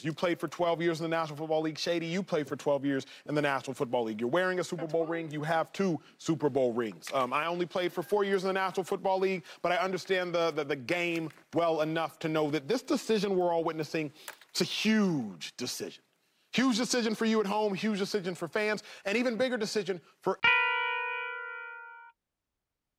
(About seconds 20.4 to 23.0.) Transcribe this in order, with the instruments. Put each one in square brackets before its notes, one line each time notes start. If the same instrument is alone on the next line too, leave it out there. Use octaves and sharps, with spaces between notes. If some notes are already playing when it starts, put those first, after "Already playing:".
[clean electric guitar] A#4 B4